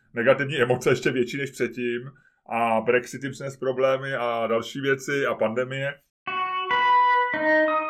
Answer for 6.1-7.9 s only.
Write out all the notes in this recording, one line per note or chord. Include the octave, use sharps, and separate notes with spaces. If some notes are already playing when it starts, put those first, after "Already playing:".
F#4
B4
D#4
D#6